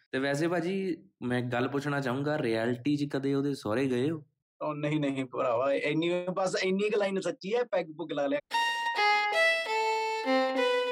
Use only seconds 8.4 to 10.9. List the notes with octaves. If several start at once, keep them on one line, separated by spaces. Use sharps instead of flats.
A#5
G#4
E5
A4
C4
B4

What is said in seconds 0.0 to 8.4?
ਤੇ ਵੈਸੇ ਭਾਜੀ ਮੈਂ ਗੱਲ ਪੁੱਛਣਾ ਚਾਹੂੰਗਾ ਰਿਐਲਿਟੀ 'ਚ ਕਦੇ ਉਹਦੇ ਸਹੁਰੇ ਗਏ ਹੋ? ਉਹ ਨਹੀਂ ਨਹੀਂ ਭਰਾਵਾ ਇੰਨੀ ਬਸ ਇੰਨੀ ਕੁ ਲਾਈਨ ਸੱਚੀ ਹੈ ਪੈਗ ਪੁੱਗ ਲਾ ਲਿਆ